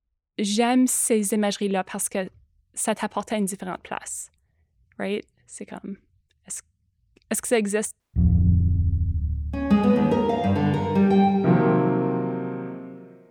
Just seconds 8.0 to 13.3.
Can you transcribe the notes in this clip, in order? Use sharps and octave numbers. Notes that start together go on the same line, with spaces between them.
D1 F2
C#4
G#3
B3
D#2
A#4
F5
G2
D3
A#4
G3
G5
C3 D#3 F3 F#3 A#3 C4